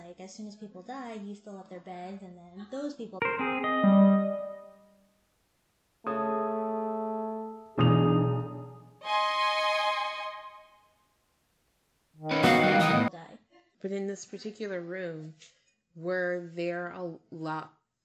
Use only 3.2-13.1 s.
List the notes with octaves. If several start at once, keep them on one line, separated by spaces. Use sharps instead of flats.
A#4 C5
C4 G#4
D#5
G3
A3 G#4 C#5 D#6
B1 B2 E3 D4 D#4 G#4 D#6 F7
D#5 G#5 C6 C#7
D#3
C#4 B4
F#3 B3 D#4 F#4 F5
F#3 G3 F#6
E3 D#4 D#6
A2 B3